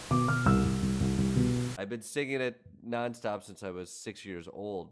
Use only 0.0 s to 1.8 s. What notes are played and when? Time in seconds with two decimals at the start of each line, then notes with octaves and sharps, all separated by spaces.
0.11 B2 D6
0.28 B2 F6
0.46 C2 E6
0.65 C2
0.83 C2
1.00 C2
1.18 C2
1.36 B2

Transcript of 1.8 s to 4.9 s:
I've been singing it nonstop since I was six years old.